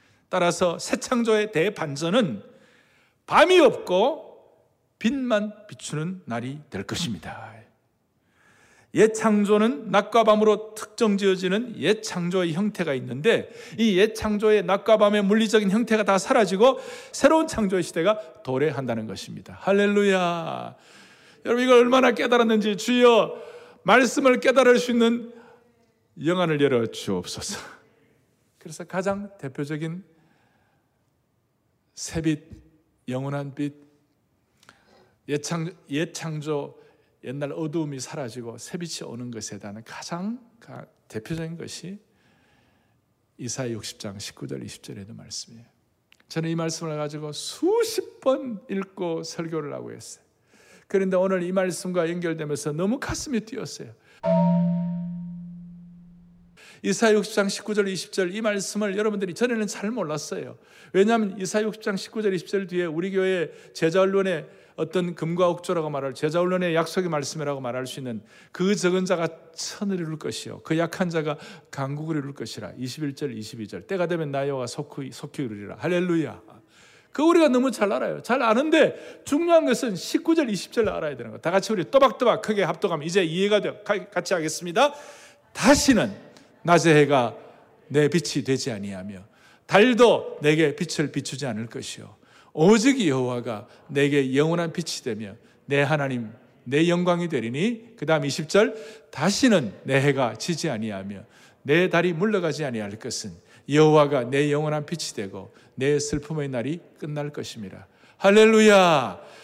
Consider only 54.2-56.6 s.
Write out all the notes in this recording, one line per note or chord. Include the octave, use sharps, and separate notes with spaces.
F3 D5 E5 A#5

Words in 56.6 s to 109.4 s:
이사 60장 19절 20절 이 말씀을 여러분들이 전에는 잘 몰랐어요. 왜냐하면 이사 60장 19절 20절 뒤에 우리 교회 제자 언론의 어떤 금과 옥조라고 말할 제자언론의 약속의 말씀이라고 말할 수 있는 그 적은 자가 천을 이룰 것이요 그 약한 자가 강국을 이룰 것이라 21절 22절 때가 되면 나여와 속히 속히 이루리라 할렐루야 그 우리가 너무 잘 알아요. 잘 아는데 중요한 것은 19절, 20절 알아야 되는 거. 다 같이 우리 또박또박 크게 합독하면 이제 이해가 돼. 같이 하겠습니다. 다시는 낮의 해가 내 빛이 되지 아니하며 달도 내게 빛을 비추지 않을 것이요. 오직 여호와가 내게 영원한 빛이 되며 내 하나님 내 영광이 되리니 그다음 20절 다시는 내 해가 지지 아니하며 내 달이 물러가지 아니할 것은 여호와가 내 영원한 빛이 되고 내 슬픔의 날이 끝날 것임이라. 할렐루야.